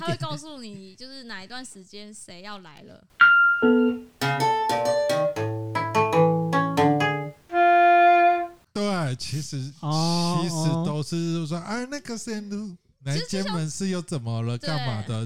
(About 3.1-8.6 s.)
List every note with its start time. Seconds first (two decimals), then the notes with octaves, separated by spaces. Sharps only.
3.21 F6
3.62 B3 A4
4.21 C#3
4.40 A4
4.69 A#2
4.85 D5
5.09 D#3
5.36 A2
5.75 E4
5.95 A3
6.13 E3
6.53 C#4
6.77 D3
7.00 G#4
7.52 F4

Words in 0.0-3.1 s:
他会告诉你，就是哪一段时间谁要来了。